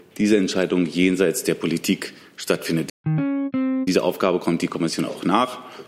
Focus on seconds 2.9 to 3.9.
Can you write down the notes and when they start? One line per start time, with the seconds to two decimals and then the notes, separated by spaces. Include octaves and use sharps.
3.06 D#3
3.18 C#4
3.54 C4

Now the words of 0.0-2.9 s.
diese Entscheidung jenseits der Politik stattfindet.